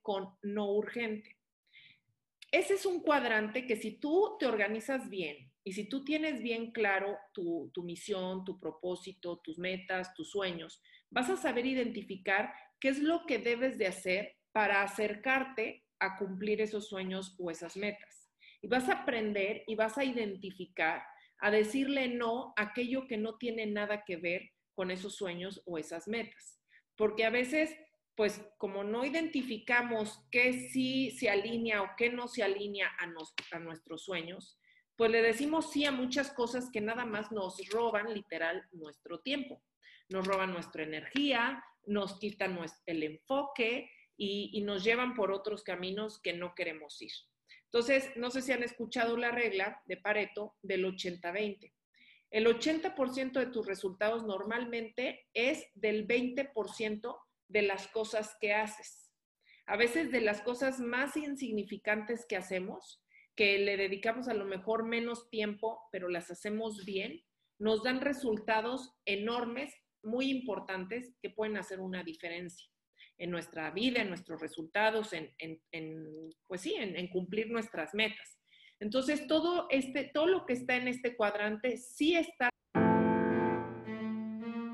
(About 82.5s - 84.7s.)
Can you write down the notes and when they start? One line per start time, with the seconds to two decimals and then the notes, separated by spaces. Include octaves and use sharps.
82.75 F2 A2 E3 A3
83.30 A#2
83.85 A3
84.40 A#3